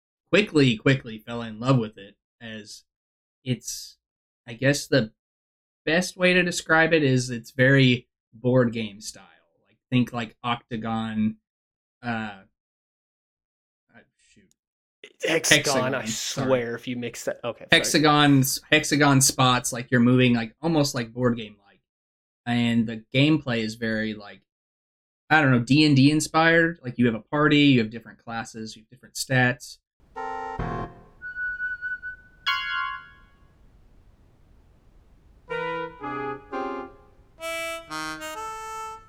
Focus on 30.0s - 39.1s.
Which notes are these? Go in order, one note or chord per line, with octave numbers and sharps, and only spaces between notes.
C4 A4 A#4
E1 E2 A2 F4 F#4 C5
F#6
C6 C#6 F6 F#6 G#6
E3 A#4 B4
C3 D4 G#4
C4 C#4 F4 G4 G#4 C5
E4
D#3
D#4
A4